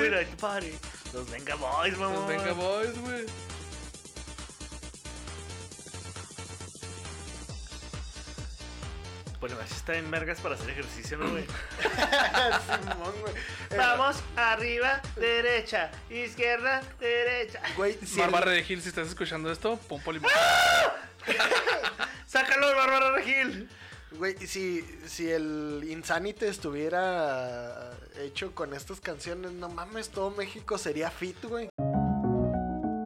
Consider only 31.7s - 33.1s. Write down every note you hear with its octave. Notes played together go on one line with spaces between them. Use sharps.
C#3 D#5
C#2 F#5
C#2
B2 F#5
D#5
B1
D#5
B1 F#5
D#4
A3 F#5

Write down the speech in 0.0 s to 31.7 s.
We like to party. Los Venga Boys, mamón. Los Venga Boys, güey. Bueno, así está en vergas para hacer ejercicio, ¿no, güey? Simón, güey. Vamos, arriba, derecha, izquierda, derecha. Güey, si Bárbara el, de Gil, si estás escuchando esto, pon Polymarch. ¡Sácalo, Bárbara Regil! güey, si, si el Insanity estuviera hecho con estas canciones, no mames, todo México sería fit, güey.